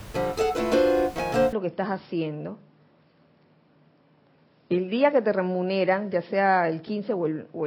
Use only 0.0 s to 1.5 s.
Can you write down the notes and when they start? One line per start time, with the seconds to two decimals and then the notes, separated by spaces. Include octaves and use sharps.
0.14 D3 F3 G3
0.37 G#4 A4 D#5 F#5
0.55 A3 E4 F4 B4
0.71 D4 F4 F#4 B4 C5
1.16 D#3 F3 E5 G#5
1.32 D3 A#3 C5